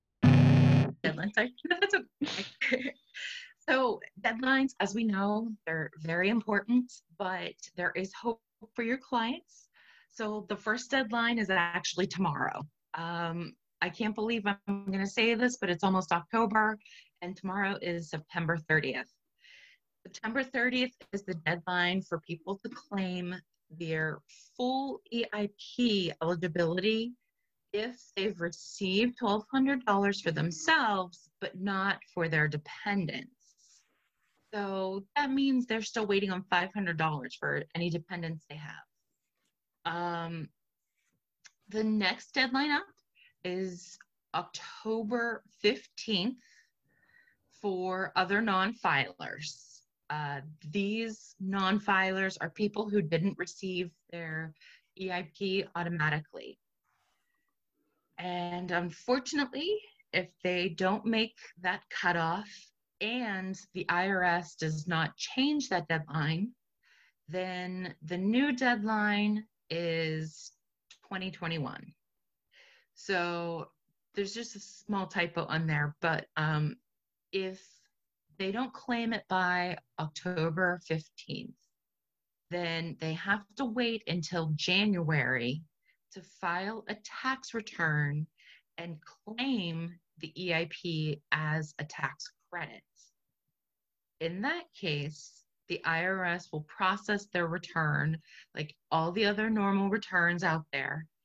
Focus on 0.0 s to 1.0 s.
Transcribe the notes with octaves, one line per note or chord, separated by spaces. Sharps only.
G#2 C#3 E3 B3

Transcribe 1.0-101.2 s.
Deadlines. Sorry. That's okay. So, deadlines, as we know, they're very important, but there is hope for your clients. So, the first deadline is actually tomorrow. Um, I can't believe I'm going to say this, but it's almost October, and tomorrow is September 30th. September 30th is the deadline for people to claim their full EIP eligibility if they've received $1,200 for themselves, but not for their dependents. So that means they're still waiting on $500 for any dependents they have. Um, the next deadline up is October 15th for other non filers. Uh, these non filers are people who didn't receive their EIP automatically. And unfortunately, if they don't make that cutoff and the IRS does not change that deadline, then the new deadline is 2021. So there's just a small typo on there, but um, if they don't claim it by October 15th, then they have to wait until January to file a tax return and claim the EIP as a tax credit. In that case, the IRS will process their return like all the other normal returns out there